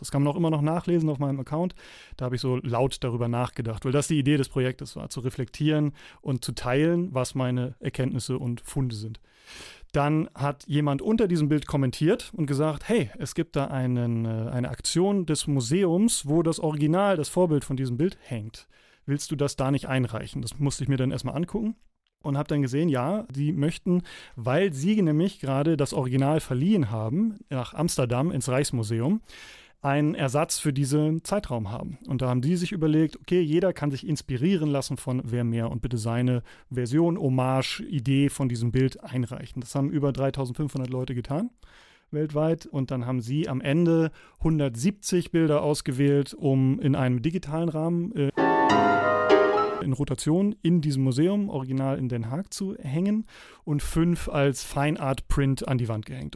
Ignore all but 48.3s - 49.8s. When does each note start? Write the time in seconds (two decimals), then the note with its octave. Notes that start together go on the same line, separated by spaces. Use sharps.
48.37 E3 G#3 C#4 F#4 G4 A5
48.69 G#2 C3 G#4 B4 F5 A#5 B5
49.02 B3 F4 D#5
49.30 D#4 G4 G#4
49.53 G#5 E6